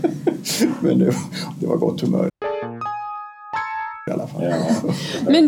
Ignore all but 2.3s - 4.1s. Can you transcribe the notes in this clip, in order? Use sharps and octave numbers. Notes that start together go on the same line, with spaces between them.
G#4 A4 D5 A5
A#2
G#5 D#6
A5 A#5 C6 E6 G#6 C#7